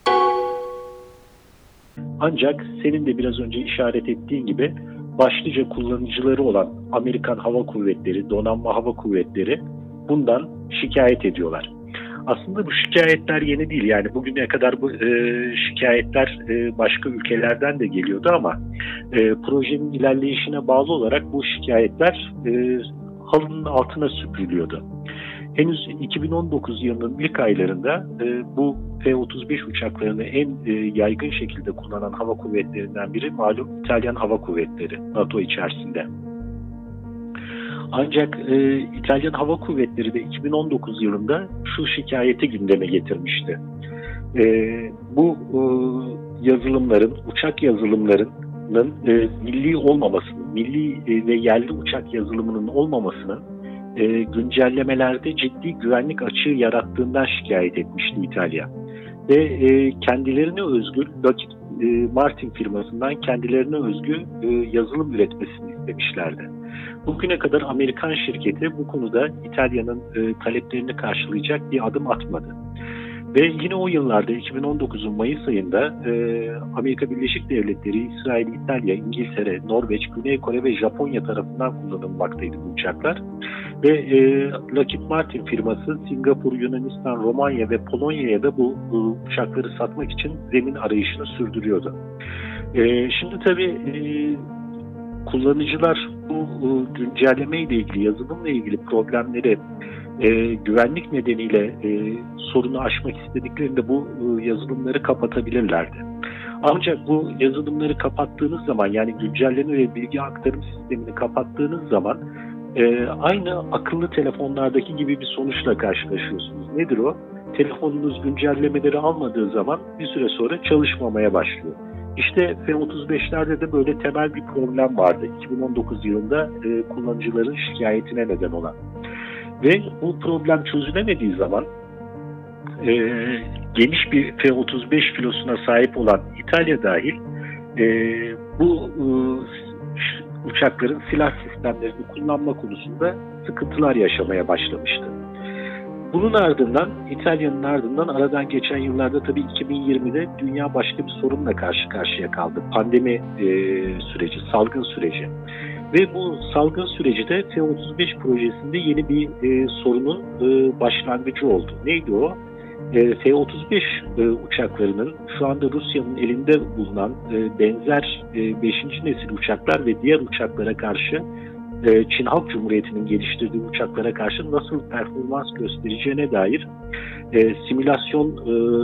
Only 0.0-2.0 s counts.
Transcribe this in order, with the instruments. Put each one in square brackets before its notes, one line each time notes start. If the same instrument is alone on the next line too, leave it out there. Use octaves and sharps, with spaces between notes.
[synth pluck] F#4 B4 G#5 C#6